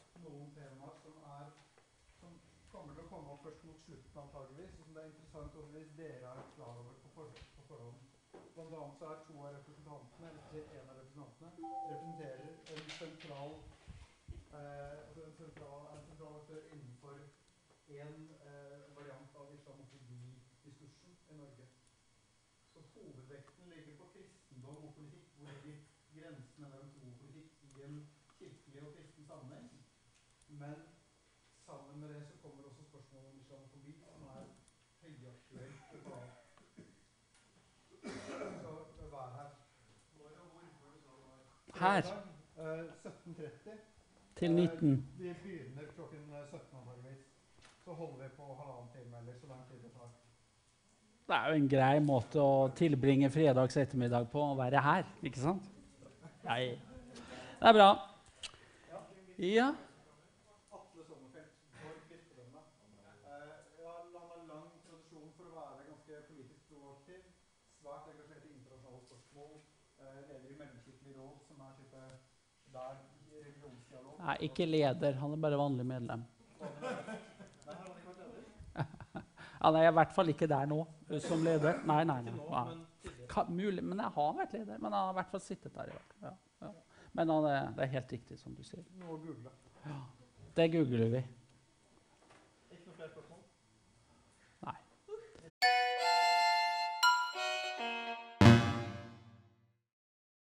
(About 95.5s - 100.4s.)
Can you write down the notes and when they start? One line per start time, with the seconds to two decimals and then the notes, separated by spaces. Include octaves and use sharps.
95.62 B4 F#5 A6
95.99 F5 A5
97.03 B5 F6
97.33 F#4 D#5
97.78 A#3
98.41 G2 A#2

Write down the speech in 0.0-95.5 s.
noen temaer som, er, som kommer til å komme opp først mot slutten antageligvis, som det er interessant også hvis dere er klar over på, for, på forhånd. Blant annet så er to av representantene, eller en av representantene, representerer en sentral, eh, altså en sentral, en sentral aktør innenfor en eh, variant av islamofobidiskursen i Norge. Så hovedvekten ligger på og politikk. Hvor ligger grensene mellom tro og politikk i en kirkelig og kristen sammenheng? Men sammen med det så kommer også spørsmålet om islamofobi, som er høyaktuelt å ta opp. Så vær her. Her Eh, 17.30. til 19. Eh, Vi begynner klokken 17 antageligvis. Så holder vi på halvannen time eller så lang tid det er jo en grei måte å tilbringe fredags ettermiddag på, å være her, ikke sant? Nei. Det er bra. Ja. Nei, ikke leder. Han er bare vanlig medlem. Nei, har han ikke vært leder? Han er i hvert fall ikke der nå eh, som leder. Nei, nei. Nei. nei. men. Ka, mulig, men jeg har vært leder. Men han har i hvert fall sittet der. i hvert fall. Ja, ja. Men han er, det er helt riktig, som du sier. Nå google. Det googler vi. Ikke noe flere spørsmål? Nei.